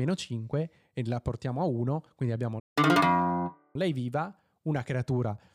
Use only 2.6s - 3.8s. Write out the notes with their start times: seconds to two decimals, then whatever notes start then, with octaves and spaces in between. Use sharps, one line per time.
2.77 D3
2.84 D#3
2.90 F3
2.96 G2
3.02 F2